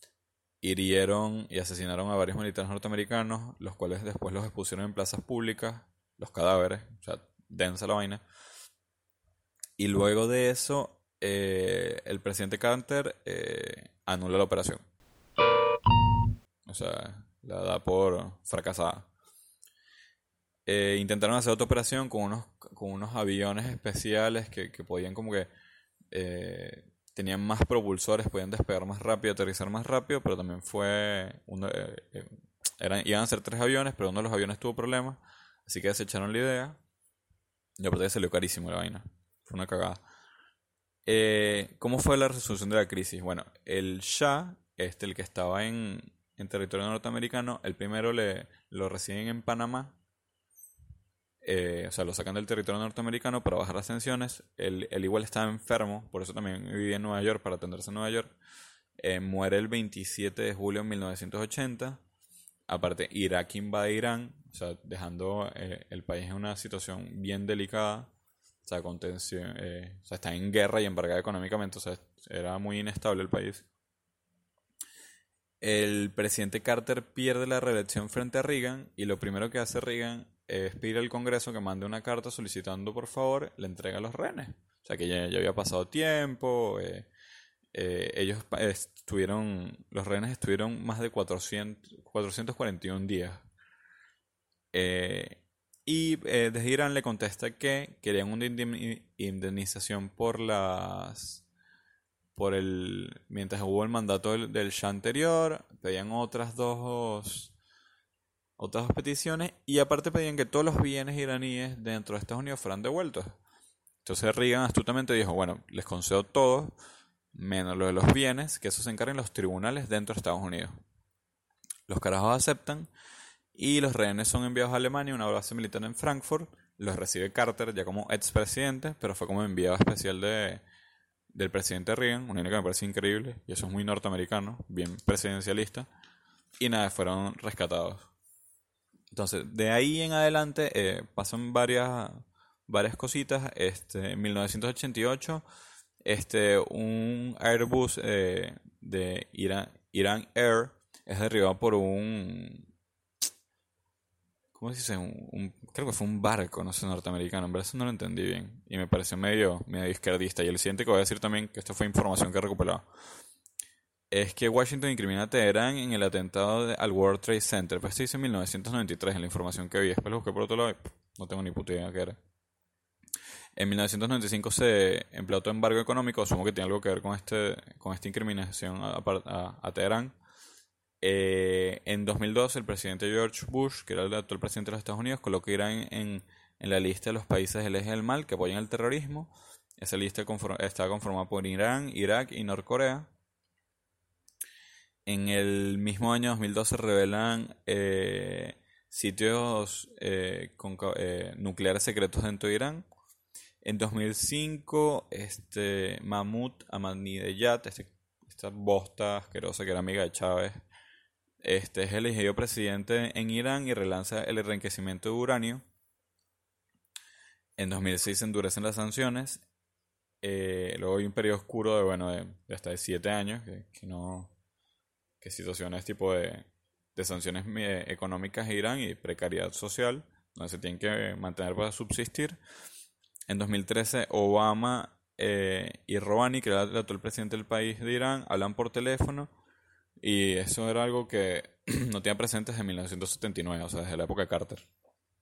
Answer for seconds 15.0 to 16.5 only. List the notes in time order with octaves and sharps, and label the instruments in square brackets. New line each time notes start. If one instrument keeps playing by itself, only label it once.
[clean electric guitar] A#4 B4 D5
[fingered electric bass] G#1 F2 A#2 [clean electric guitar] A#5 B5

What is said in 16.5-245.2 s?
O sea, la da por fracasada. Intentaron hacer otra operación con unos, con unos aviones especiales que, podían como que... tenían más propulsores, podían despegar más rápido, aterrizar más rápido, pero también fue... Uno, eran, iban a ser tres aviones, pero uno de los aviones tuvo problemas, así que desecharon la idea. Y aparte salió carísimo la vaina. Fue una cagada. Eh, ¿Cómo fue la resolución de la crisis? Bueno, el Shah, este, el que estaba en, territorio norteamericano, el primero le, lo reciben en Panamá. Eh, o sea, lo sacan del territorio norteamericano para bajar las tensiones. Él, igual estaba enfermo, por eso también vivía en Nueva York, para atenderse en Nueva York. Eh, muere el 27 de julio de 1980. Aparte, Irak invade Irán, o sea, dejando el país en una situación bien delicada. O sea, eh, o sea, está en guerra y embargada económicamente, o sea, era muy inestable el país. El presidente Carter pierde la reelección frente a Reagan y lo primero que hace Reagan es pedir al Congreso que mande una carta solicitando por favor la entrega a los rehenes. O sea, que ya, había pasado tiempo, eh, eh, ellos estuvieron, los rehenes estuvieron más de 400, 441 días. Eh, y eh, desde Irán le contesta que querían una indemnización por las. por el. mientras hubo el mandato del, Shah anterior, pedían otras dos. Otras dos peticiones, y aparte pedían que todos los bienes iraníes dentro de Estados Unidos fueran devueltos. Entonces Reagan astutamente dijo: bueno, les concedo todo, menos lo de los bienes, que eso se encarguen los tribunales dentro de Estados Unidos. Los carajos aceptan y los rehenes son enviados a Alemania, una base militar en Frankfurt. Los recibe Carter ya como expresidente, pero fue como enviado especial de, del presidente Reagan, una idea que me parece increíble, y eso es muy norteamericano, bien presidencialista. Y nada, fueron rescatados. Entonces, de ahí en adelante eh, pasan varias, varias cositas. Este, en 1988, este, un Airbus eh, de Iran, Iran Air es derribado por un ¿Cómo se dice? Un, creo que fue un barco, no sé, norteamericano. En verdad eso no lo entendí bien. Y me pareció medio, medio izquierdista. Y el siguiente que voy a decir también, que esto fue información que he recuperado, es que Washington incrimina a Teherán en el atentado al World Trade Center. Pues esto dice en 1993 en la información que vi. Después lo busqué por otro lado y no tengo ni puta idea qué era. En 1995 se empleó otro embargo económico, asumo que tiene algo que ver con este con esta incriminación a Teherán eh, en 2002, el presidente George Bush, que era el actual presidente de los Estados Unidos, colocó Irán en, la lista de los países del eje del mal que apoyan el terrorismo. Esa lista está conformada por Irán, Irak y Norcorea. En el mismo año 2012 se revelan eh, sitios eh, nucleares secretos dentro de Irán. En 2005, este, Mahmoud Ahmadinejad, este, esta bosta asquerosa que era amiga de Chávez, este es elegido presidente en Irán y relanza el enriquecimiento de uranio. En 2006 se endurecen las sanciones. Eh, luego hay un periodo oscuro de, bueno, de, hasta de 7 años, que, no... que situaciones tipo de, de sanciones eh, económicas Irán y precariedad social, donde se tienen que mantener para subsistir. En 2013 Obama eh, y Rouhani, que era el actual presidente del país de Irán, hablan por teléfono y eso era algo que no tenía presente desde 1979, o sea, desde la época de Carter.